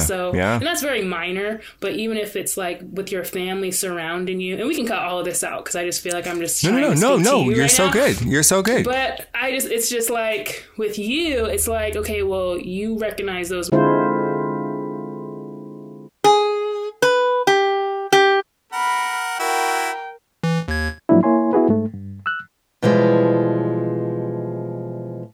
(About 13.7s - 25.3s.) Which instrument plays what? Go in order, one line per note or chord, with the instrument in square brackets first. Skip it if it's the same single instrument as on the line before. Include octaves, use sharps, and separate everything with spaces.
[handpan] D3 G#3 C4 E4 F4 C5
[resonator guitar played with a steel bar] G#4
B4
G4
G4
[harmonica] A#4 F#5 [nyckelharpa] B5
[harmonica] E4 F#4 [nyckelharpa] A#4 [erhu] G5
[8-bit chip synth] E3
D#2 G#6
[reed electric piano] G#2 F3 F#3 A#3 D4 E4
A#3 E4 C#5 G#5 C6
B3 E4 F#4 G#4 B4
G#2 A3
G2
E6 F#6
[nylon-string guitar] B2 E3 F3 G3 G#3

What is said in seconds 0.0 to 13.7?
So, Yeah. and that's very minor. But even if it's like with your family surrounding you, and we can cut all of this out because I just feel like I'm just No, no, to no, to no. you You're right so now. good. You're so good. But I just, it's just like with you, it's like, okay, well, you recognize those